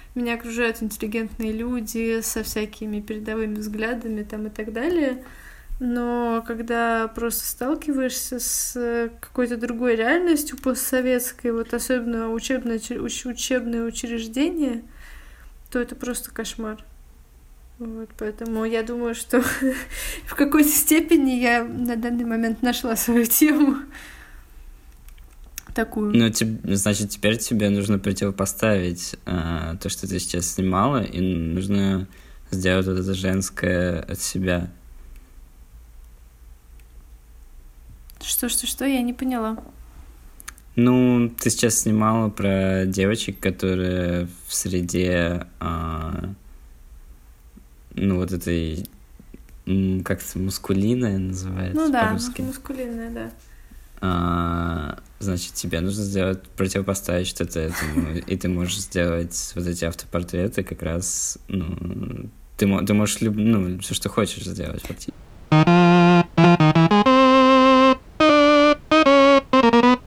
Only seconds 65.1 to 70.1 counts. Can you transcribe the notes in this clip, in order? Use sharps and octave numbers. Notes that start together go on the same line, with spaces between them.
D#3
F3
E3
F3
D#3
E3
G#3
C4
D#4
D4
D#4
C#4
C4
A#3
A#3
B3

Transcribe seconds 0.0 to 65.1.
меня окружают интеллигентные люди со всякими передовыми взглядами там и так далее. Но когда просто сталкиваешься с какой-то другой реальностью постсоветской, вот особенно учебное, учебное учреждение, то это просто кошмар. Вот, поэтому я думаю, что в какой-то степени я на данный момент нашла свою тему такую. Ну, тебе, значит, теперь тебе нужно противопоставить э, то, что ты сейчас снимала, и нужно сделать вот это женское от себя. Что, что, что? Я не поняла. Ну, ты сейчас снимала про девочек, которые в среде, а, ну, вот этой, как это, мускулиная называется Ну да, по-русски. мускулинная, да. А, значит, тебе нужно сделать, противопоставить что-то этому, и ты можешь сделать вот эти автопортреты как раз, ну, ты, ты можешь люб, ну, все, что хочешь сделать фактически.